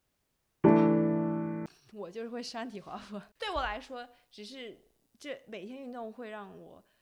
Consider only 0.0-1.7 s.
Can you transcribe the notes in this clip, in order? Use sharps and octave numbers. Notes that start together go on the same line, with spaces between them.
E3 A3 D4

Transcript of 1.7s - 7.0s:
我就是会山体滑坡， 对我来说，只是这每天运动会让我